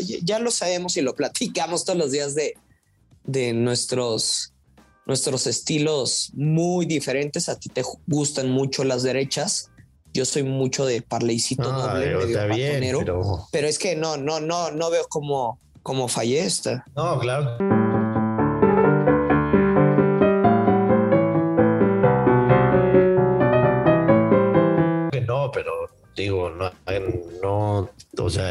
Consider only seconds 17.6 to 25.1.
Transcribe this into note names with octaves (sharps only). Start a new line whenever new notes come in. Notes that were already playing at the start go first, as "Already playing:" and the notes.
Already playing: G3
A2
A2
A2
D2 A4
G3 A4
G#4
A4
D3 A#4
D2 B4
D2
G3
D3 C5
G3
G3 D#5
A2 F5
G3 F#5
A2 C5
E3 C#5
E3
A2 B4
G3
C2 B4
B2
C2 C5
F#3
F#3
C2
B2 D5
D#5
C2 D5
E3 D#5
A2 C#5
G3 C5
E3 C5
E3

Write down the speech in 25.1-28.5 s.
que no, pero digo, no, no, o sea,